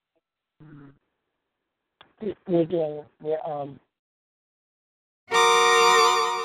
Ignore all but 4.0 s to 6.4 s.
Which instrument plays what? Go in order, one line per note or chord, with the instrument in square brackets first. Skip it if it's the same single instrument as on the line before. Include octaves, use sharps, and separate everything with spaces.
[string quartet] F#4 A#4 A#5 C6 D6 D#6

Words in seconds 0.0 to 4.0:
Mm-hmm. We're doing we're um